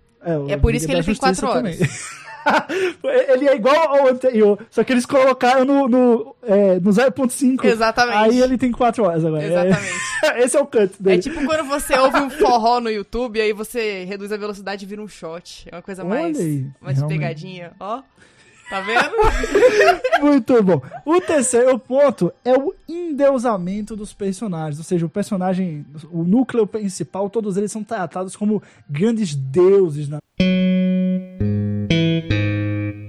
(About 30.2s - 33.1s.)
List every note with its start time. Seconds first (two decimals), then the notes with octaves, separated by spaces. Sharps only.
30.40 F#3
31.40 G#2
31.90 E3
32.30 G#2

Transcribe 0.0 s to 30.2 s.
o É por isso Liga que da ele tem Justiça quatro horas. ele é igual ao anterior, só que eles colocaram no, no, é, no 0.5. Exatamente. Aí ele tem 4 horas agora. Exatamente. É- esse é o cut É dele. tipo quando você ouve um forró no YouTube, aí você reduz a velocidade e vira um shot. É uma coisa mais, Olha aí, mais realmente. pegadinha. Ó, tá vendo? Muito bom. O terceiro ponto é o endeusamento dos personagens. Ou seja, o personagem, o núcleo principal, todos eles são tratados como grandes deuses na